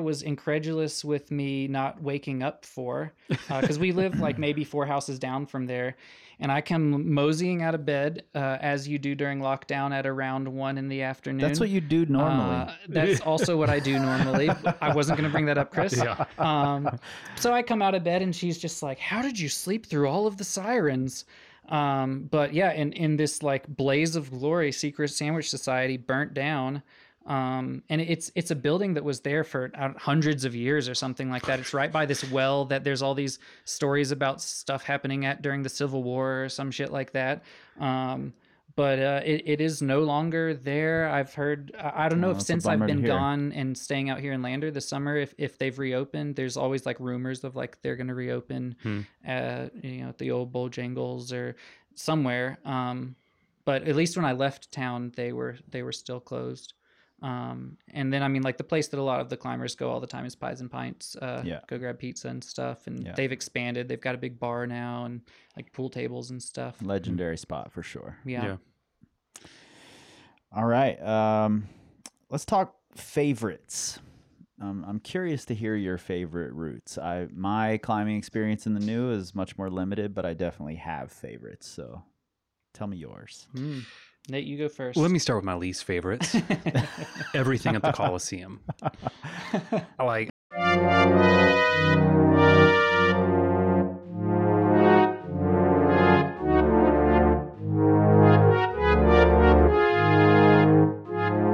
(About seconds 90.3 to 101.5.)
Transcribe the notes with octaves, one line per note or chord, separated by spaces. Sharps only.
F#2 F3 D5 F5
D5 F5
B4 D#5
F#2 D#3
A#4 D5
F#2 F3
G#2 F3
D#4 F#4
F#2 D3 F3
F4 G#4
D2 D3 F3 D#4 F#4
D#4
D4 F4
G#2 D#3
F4 G#4
F#4 A#4
D2 D3 F3 G#4 B4
A#4 D5
F#4 A#4
F4 G#4
G#2 D#3
G#2 F3 F4 G#4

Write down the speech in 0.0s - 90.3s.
was incredulous with me not waking up for, because we live like maybe four houses down from there, and I come moseying out of bed uh, as you do during lockdown at around one in the afternoon. That's what you do normally. Uh, that's also what I do normally. I wasn't going to bring that up, Chris. Yeah. Um, so I come out of bed and she's just like, "How did you sleep through all of the sirens?" Um, but yeah, in in this like blaze of glory, Secret Sandwich Society burnt down. Um, and it's it's a building that was there for uh, hundreds of years or something like that. It's right by this well that there's all these stories about stuff happening at during the Civil War or some shit like that. Um, but uh, it, it is no longer there. I've heard. I I don't know Oh, if since I've been gone and staying out here in Lander this summer, if, if they've reopened, there's always like rumors of like they're going to reopen, Hmm. at, you know, at the old Bojangles or somewhere. Um, but at least when I left town, they were they were still closed. Um, and then I mean, like the place that a lot of the climbers go all the time is Pies and Pints. Uh, Yeah. Go grab pizza and stuff, and Yeah. they've expanded. They've got a big bar now and like pool tables and stuff. Legendary spot for sure. Yeah. All right. Um, let's talk favorites. Um, I'm curious to hear your favorite routes. I my climbing experience in the new is much more limited, but I definitely have favorites. So tell me yours. Nate, you go first. Let me start with my least favorites. Everything at the Coliseum. like